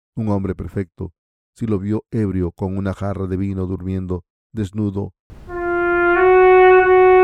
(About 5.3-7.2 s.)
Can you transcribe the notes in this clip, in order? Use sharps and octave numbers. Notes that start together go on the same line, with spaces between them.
F4
F#4
F#4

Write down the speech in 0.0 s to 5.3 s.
un hombre perfecto si lo vio ebrio con una jarra de vino durmiendo desnudo